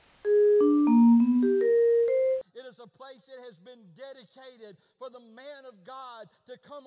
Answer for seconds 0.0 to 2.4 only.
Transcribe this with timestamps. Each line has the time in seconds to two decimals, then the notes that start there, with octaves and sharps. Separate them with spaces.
0.25 G#4
0.61 D4
0.87 A#3
1.20 B3
1.43 G4
1.61 A#4
2.08 C5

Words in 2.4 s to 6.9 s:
It is a place that has been dedicated for the man of God to come